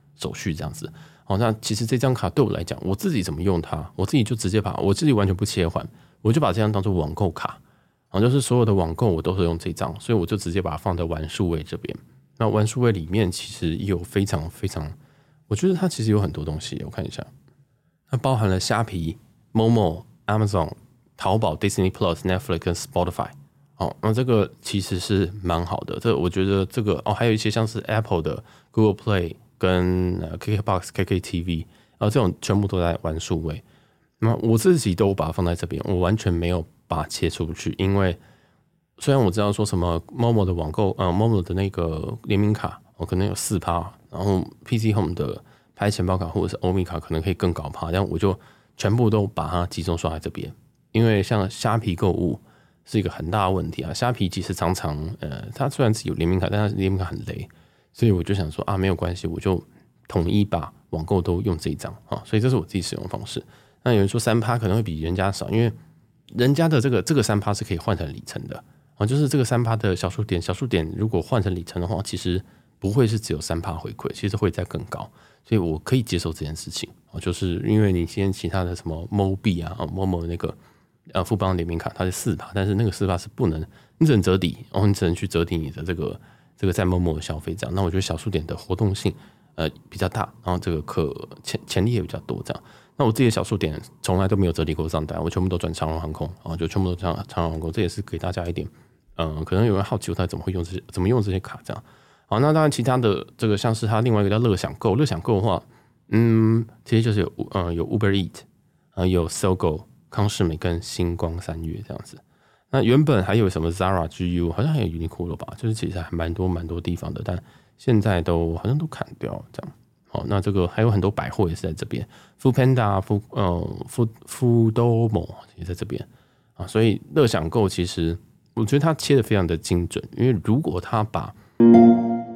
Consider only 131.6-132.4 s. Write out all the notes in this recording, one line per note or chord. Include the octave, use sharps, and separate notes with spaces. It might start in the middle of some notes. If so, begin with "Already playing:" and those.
Already playing: A#2 A#3 F4
F5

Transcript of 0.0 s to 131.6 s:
手续这样子。好，那其实这张卡对我来讲，我自己怎么用它，我自己就直接把我自己完全不切换，我就把这张当做网购卡，然后，就是所有的网购我都是用这张，所以我就直接把它放在玩数位这边。那玩数位里面其实有非常非常，我觉得它其实有很多东西，我看一下，它包含了虾皮、Momo、Amazon。淘宝、Disney Plus、Netflix 跟 Spotify，哦，那这个其实是蛮好的。这我觉得这个哦，还有一些像是 Apple 的 Google Play 跟 KKBox、KKTV，然后这种全部都在玩数位。那我自己都把它放在这边，我完全没有把它切出去，因为 虽然我知道说什么 Momo 的网购，呃，Momo 的那个联名卡，我可能有四趴，然后 PC Home 的 拍钱包卡或者是欧米卡可能可以更高趴，但我就全部都把它集中刷在这边。因为像虾皮购物是一个很大的问题啊，虾皮其实常常呃，它虽然是有联名卡，但它联名卡很雷，所以我就想说啊，没有关系，我就统一把网购都用这一张啊，所以这是我自己使用方式。那有人说三趴可能会比人家少，因为人家的这个这个三趴是可以换成里程的啊，就是这个三趴的小数点，小数点如果换成里程的话，其实不会是只有三趴回馈，其实会再更高，所以我可以接受这件事情啊，就是因为你现在其他的什么 Mobi 啊，某某那个。呃，富邦联名卡它是四趴，但是那个四趴是不能，你只能折抵，然后你只能去折抵你的这个 这个在 Momo 的消费这样。那我觉得小数点的活动性呃比较大，然后这个可潜潜力也比较多这样。那我自己的小数点从来都没有折抵过账单，我全部都转长荣航空，然后就全部都转长荣航空。这也是给大家一点，嗯、可能有人好奇我他怎么会用这些，怎么用这些卡这样。好，那当然其他的这个像是它另外一个叫乐享购，乐享购的话，嗯，其实就是有呃有 Uber Eat，啊有 SoGo。康士美跟星光三月这样子，那原本还有什么 Zara、GU，好像还有 Uniqlo 吧，就是其实还蛮多蛮多地方的，但 现在都好像都砍掉这样。好，那这个还有很多百货也是在这边，Foodpanda、Food 呃 Food Foodomo 也在这边啊，所以乐享购其实我觉得它切的非常的精准，因为如果他把